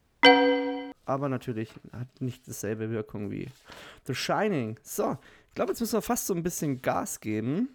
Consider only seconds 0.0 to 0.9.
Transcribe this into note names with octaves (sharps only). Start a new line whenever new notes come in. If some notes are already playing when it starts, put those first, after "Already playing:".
C#4 B4 F#5